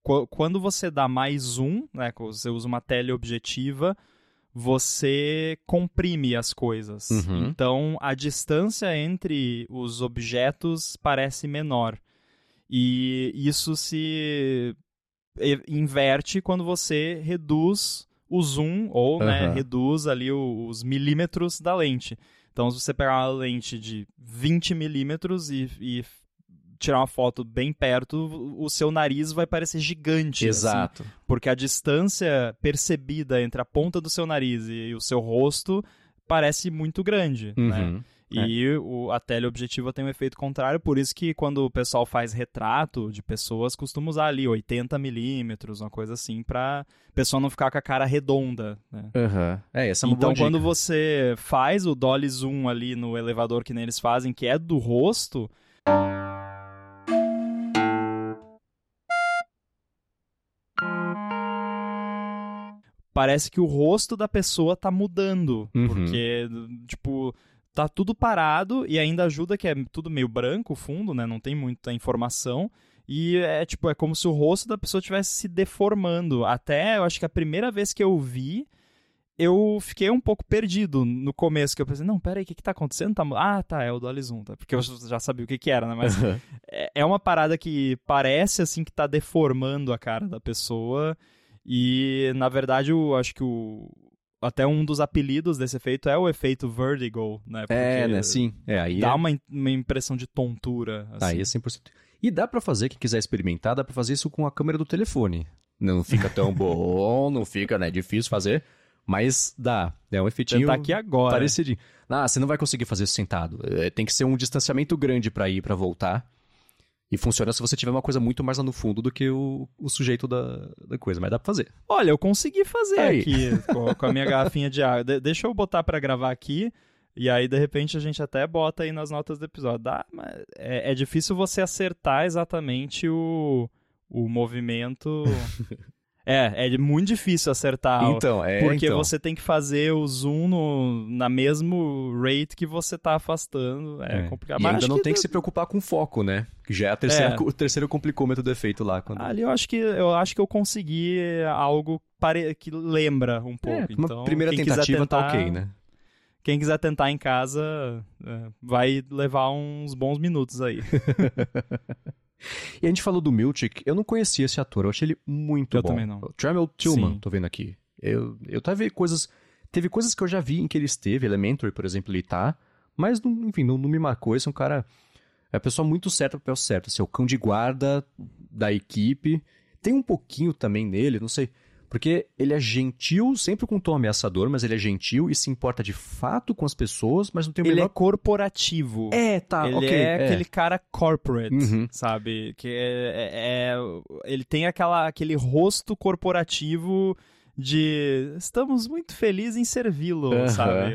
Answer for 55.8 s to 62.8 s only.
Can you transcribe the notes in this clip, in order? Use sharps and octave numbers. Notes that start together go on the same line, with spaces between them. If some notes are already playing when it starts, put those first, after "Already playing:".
G2 D5 A5 A#5
A#3 E4 E5
A2
F5
F3 G#3 F6
G#3
A#4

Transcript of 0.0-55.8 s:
quando você dá mais zoom, né, você usa uma teleobjetiva, você comprime as coisas. Uhum. Então, a distância entre os objetos parece menor. E isso se inverte quando você reduz o zoom ou uhum. né, reduz ali os milímetros da lente. Então, se você pegar uma lente de 20 milímetros e, e tirar uma foto bem perto, o seu nariz vai parecer gigante. Assim, Exato. Assim, porque a distância percebida entre a ponta do seu nariz e o seu rosto parece muito grande, né? uhum. né? E é. o, a teleobjetiva tem um efeito contrário, por isso que quando o pessoal faz retrato de pessoas, costuma usar ali 80 milímetros, uma coisa assim, pra pessoa não ficar com a cara redonda, né? Uhum. É, essa é uma Então, quando você faz o dolly zoom ali no elevador que nem eles fazem, que é do rosto,